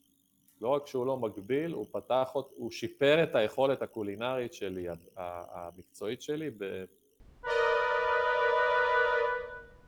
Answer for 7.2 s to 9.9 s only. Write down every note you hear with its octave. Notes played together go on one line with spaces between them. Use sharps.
A#4 B4 D5 D#5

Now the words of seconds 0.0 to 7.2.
לא רק שהוא לא מגביל, הוא פתח, הוא שיפר את היכולת הקולינרית שלי, המקצועית שלי,